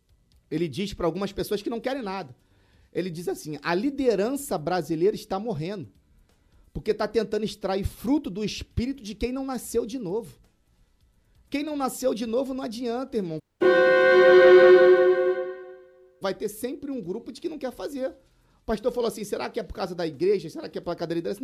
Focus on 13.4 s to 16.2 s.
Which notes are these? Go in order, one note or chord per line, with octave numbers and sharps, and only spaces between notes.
F#4 C5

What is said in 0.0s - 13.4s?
Ele diz para algumas pessoas que não querem nada. Ele diz assim: a liderança brasileira está morrendo. Porque está tentando extrair fruto do espírito de quem não nasceu de novo. Quem não nasceu de novo não adianta, irmão.